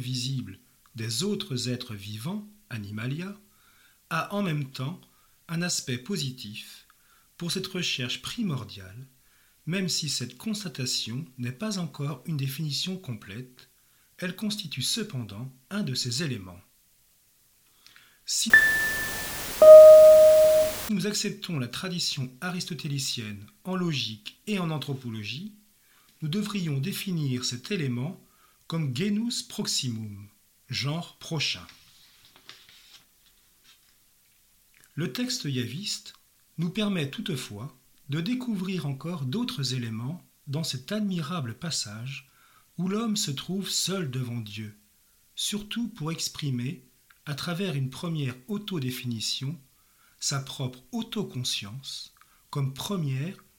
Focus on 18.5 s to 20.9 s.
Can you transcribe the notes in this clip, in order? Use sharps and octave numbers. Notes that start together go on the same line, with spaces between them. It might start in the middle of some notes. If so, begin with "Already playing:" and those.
A6
D#5